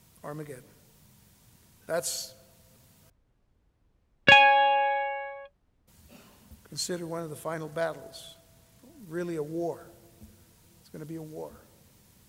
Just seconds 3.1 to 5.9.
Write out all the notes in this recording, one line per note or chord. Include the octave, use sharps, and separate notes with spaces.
C#5 G#5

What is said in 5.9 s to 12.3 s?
considered one of the final battles. Really a war. It's going to be a war.